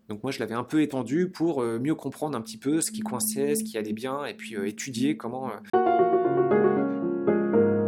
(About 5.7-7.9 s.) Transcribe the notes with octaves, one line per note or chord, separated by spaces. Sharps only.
A#3 F#4 F#5
F4 F5
F3 F#4
F#4
C#3 F4
F#4
G#3 A#3 G#4
F#4
C#4
F3
F3 G#3 G#4
G#2 A#3 A#4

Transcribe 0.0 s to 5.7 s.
Donc moi je l'avais un peu étendu pour mieux comprendre un petit peu ce qui coinçait, ce qui allait bien, et puis étudier comment